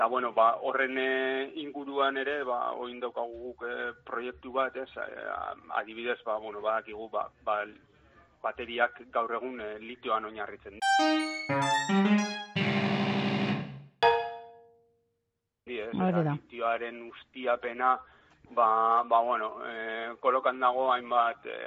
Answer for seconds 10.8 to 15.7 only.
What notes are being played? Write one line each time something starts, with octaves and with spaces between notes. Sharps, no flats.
G5
D#4
C#7
C#3
A5
A#6
G3
G#3
G#5
C#2 G3
A#4 F5 G#5 A#5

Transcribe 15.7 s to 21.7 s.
die ez? Litioaren ustiapena ba, ba bueno, e, kolokan dago hainbat e,